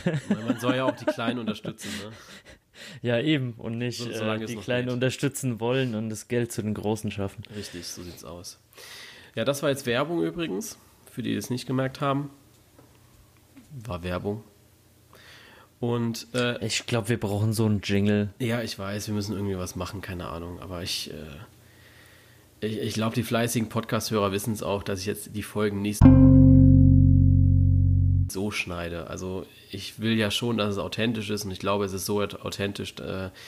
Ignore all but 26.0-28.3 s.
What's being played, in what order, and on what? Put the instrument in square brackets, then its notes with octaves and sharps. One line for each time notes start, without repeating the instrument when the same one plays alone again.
[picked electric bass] F#1 C4